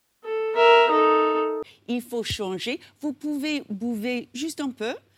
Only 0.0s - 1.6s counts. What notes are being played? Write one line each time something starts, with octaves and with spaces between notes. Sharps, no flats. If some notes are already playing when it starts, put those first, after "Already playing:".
A4
A#4 E5
D#4 A4